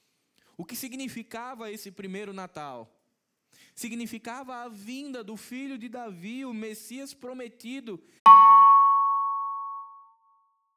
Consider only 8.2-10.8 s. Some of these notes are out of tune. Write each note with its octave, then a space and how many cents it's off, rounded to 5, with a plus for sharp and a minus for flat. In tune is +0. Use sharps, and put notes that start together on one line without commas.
A5 +45 C#6 +0